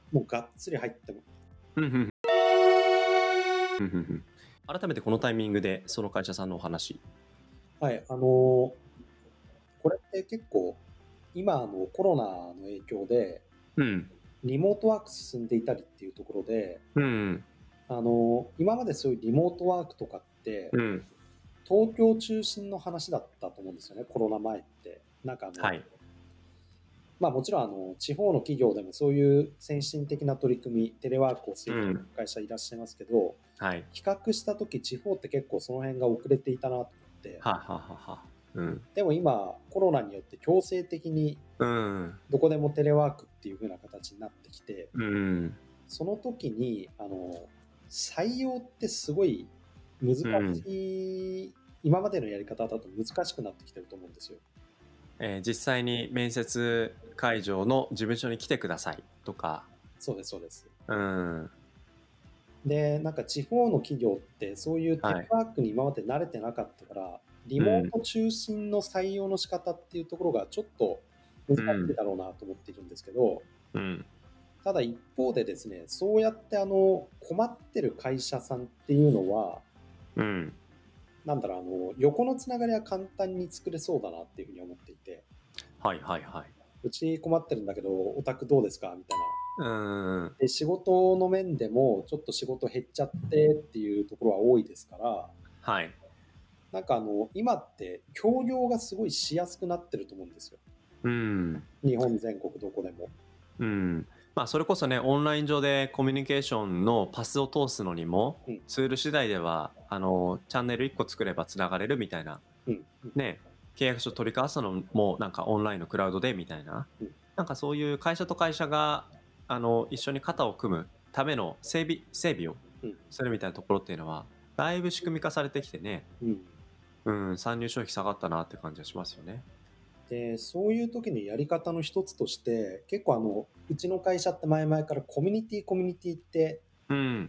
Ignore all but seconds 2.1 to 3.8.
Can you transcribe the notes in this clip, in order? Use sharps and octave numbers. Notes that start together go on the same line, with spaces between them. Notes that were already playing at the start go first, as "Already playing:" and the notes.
F#4 A#4 E5 F#5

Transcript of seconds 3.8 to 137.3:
改めてこのタイミングでその会社さんのお話。はい、あのーこれって結構、今あのコロナの影響で、うん。リモートワーク進んでいたりっていうところで、うん。あの今までそういうリモートワークとかって、うん。東京中心の話だったと思うんですよね、コロナ前って。なんかあの、はい。まあもちろんあの地方の企業でもそういう先進的な取り組み、テレワークをする会社いらっしゃいますけど、はい。比較したとき地方って結構その辺が遅れていたなと思って、はあ、はあはうん。でも今コロナによって強制的にどこでもテレワークっていう風な形になってきて、うん。その時に、あの、採用ってすごい難しい、今までのやり方だと難しくなってきてると思うんですよ。えー実際に面接会場の事務所に来てくださいとか。そうです、そうです。うん。で、なんか地方の企業ってそういうテレワークに今まで慣れてなかったから、リモート中心の採用の仕方っていうところがちょっと難しいだろうなと思っているんですけど、うん。ただ一方でですね、そうやってあの困ってる会社さんっていうのは、うん。なんだろう、あの横のつながりは簡単に作れそうだなっていうふうに思っていて、はいはいはい。うち困ってるんだけど、オタクどうですか？みたいな。うん。で、仕事の面でもちょっと仕事減っちゃってっていうところは多いですから、はい。なんかあの、今って協業がすごいしやすくなってると思うんですよ。うん。日本全国どこでも。うん。まあそれこそね、オンライン上でコミュニケーションのパスを通すのにも、うんツール次第では、あの、チャンネル1個作ればつながれるみたいな、うん。ね、契約書取り交わすのもなんかオンラインのクラウドでみたいな、うんなんかそういう会社と会社が、あの、一緒に肩を組むための整備、整備をうんするみたいなところっていうのは、だいぶ仕組み化されてきてね、うん。うん、参入消費下がったなって感じがしますよね。で、そういう時のやり方の一つとして、結構あの、うちの会社って前々からコミュニティコミュニティってうん言っ。